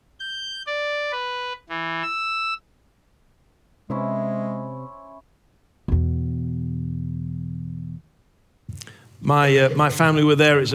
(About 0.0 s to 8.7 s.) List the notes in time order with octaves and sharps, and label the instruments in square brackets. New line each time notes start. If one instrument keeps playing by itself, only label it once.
[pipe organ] G6
D5
B4
E3
E6
[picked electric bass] C3 [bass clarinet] G#3 [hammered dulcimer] C#4 E4 C5
[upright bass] E2 B2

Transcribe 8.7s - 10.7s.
My, uh, my family were there. It's